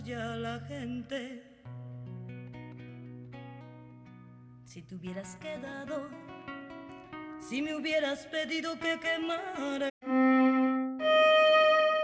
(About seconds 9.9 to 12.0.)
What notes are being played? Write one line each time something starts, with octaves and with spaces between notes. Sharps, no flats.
C4
D#5